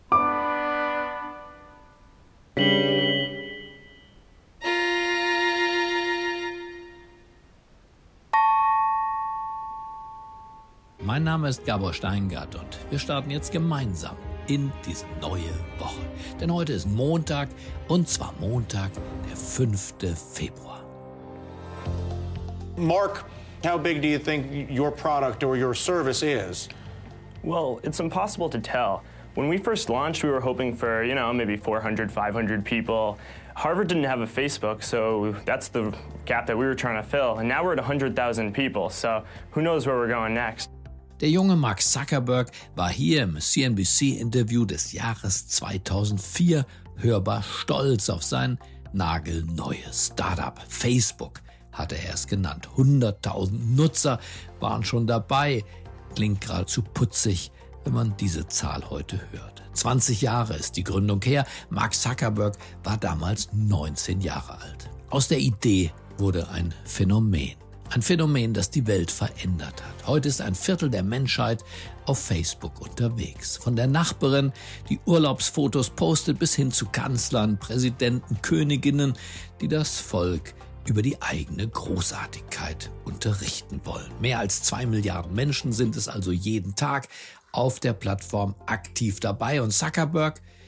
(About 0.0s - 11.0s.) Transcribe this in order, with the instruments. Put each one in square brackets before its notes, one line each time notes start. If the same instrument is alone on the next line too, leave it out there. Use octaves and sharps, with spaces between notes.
[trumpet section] B3 D4 B5 [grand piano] D6
[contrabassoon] G2 [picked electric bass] C#3 [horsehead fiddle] G3 [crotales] B6 F#7 G7
[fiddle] F4 A#5
[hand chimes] A5 C#6 A#6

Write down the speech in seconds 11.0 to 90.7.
Mein Name ist Gabor Steingart und wir starten jetzt gemeinsam in diese neue Woche. Denn heute ist Montag und zwar Montag, der 5. Februar. Mark, how big do you think your product or your service is? Well, it's impossible to tell. When we first launched, we were hoping for, you know, maybe 400, 500 people. Harvard didn't have a Facebook, so that's the gap that we were trying to fill. And now we're at 100,000 people, so who knows where we're going next. Der junge Mark Zuckerberg war hier im CNBC-Interview des Jahres 2004 hörbar stolz auf sein nagelneues Startup. Facebook hatte er es genannt. 100.000 Nutzer waren schon dabei. Klingt geradezu putzig wenn man diese Zahl heute hört. 20 Jahre ist die Gründung her. Mark Zuckerberg war damals 19 Jahre alt. Aus der Idee wurde ein Phänomen. Ein Phänomen, das die Welt verändert hat. Heute ist ein Viertel der Menschheit auf Facebook unterwegs. Von der Nachbarin, die Urlaubsfotos postet, bis hin zu Kanzlern, Präsidenten, Königinnen, die das Volk über die eigene Großartigkeit unterrichten wollen. Mehr als zwei Milliarden Menschen sind es also jeden Tag auf der Plattform aktiv dabei und Zuckerberg